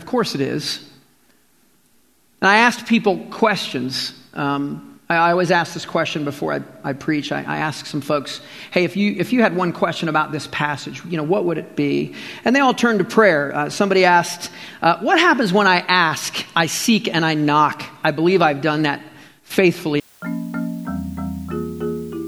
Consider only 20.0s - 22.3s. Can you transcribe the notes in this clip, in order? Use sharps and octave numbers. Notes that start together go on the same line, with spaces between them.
F3 A#3 C#4
F3 A#3 C#4
E2 E3 G3 C4
E2 E3 G3 C4
E3 A#3 F4 G#4
E3 A#3 F4 G#4
E4 G4